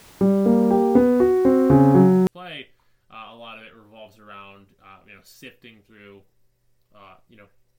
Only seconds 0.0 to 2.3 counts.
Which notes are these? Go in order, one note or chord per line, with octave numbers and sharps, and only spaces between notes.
G3
A#3
G4
B3
F#4
C4
C#3
F#3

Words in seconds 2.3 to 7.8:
play, uh, a lot of it revolves around, uh, you know, sifting through, uh, you know,